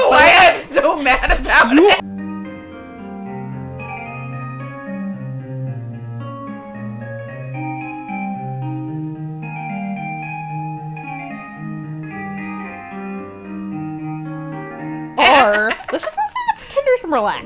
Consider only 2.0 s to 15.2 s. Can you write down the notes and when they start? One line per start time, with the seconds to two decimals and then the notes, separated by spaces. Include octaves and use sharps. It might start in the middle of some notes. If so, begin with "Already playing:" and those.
Already playing: G2
2.18 D#4
2.45 F2 C5
2.72 A#3
2.98 G3
3.26 C3
3.52 F2
3.79 A#3 G#5
3.88 G5
3.97 F5
4.06 C3 D#5
4.33 C3 D#5
4.60 C#4 C#5
4.86 G3 D#5
5.13 C3
5.40 C3
5.67 A#2
5.94 A#2
6.20 C#4
6.47 G#3 C#5
6.74 A#2 D#5
7.01 A#2 C#5
7.19 C#5
7.28 C3 D#5
7.54 D#4 G5
7.81 C4 G#5
8.08 G3 G5
8.35 C3
8.62 D#4
8.88 D#3
9.15 D#3
9.42 A#3 G#5
9.56 G5
9.69 G3 F5
9.96 D#3 G5
10.22 D#3 G#5
10.50 D#3
10.77 D#3
10.97 G#5
11.03 C#4 G5
11.19 F5
11.30 G#3 D#5
11.56 D#3
11.84 D#3
12.03 G#4
12.11 G2 G4
12.38 D#4 G#4
12.60 G4
12.64 C4 F4
12.91 G3
13.18 G2
13.45 D#4
13.72 D#3
13.99 D#3
14.25 C#4
14.52 A#3 G4
14.71 F4
14.79 D#3 D#4